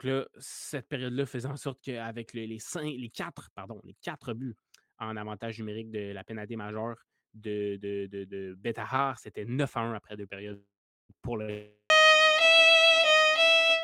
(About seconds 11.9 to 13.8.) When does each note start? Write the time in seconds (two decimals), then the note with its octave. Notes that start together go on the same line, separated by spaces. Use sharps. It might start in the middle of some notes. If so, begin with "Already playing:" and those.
Already playing: D#5
12.41 E5
13.06 D#5
13.38 E5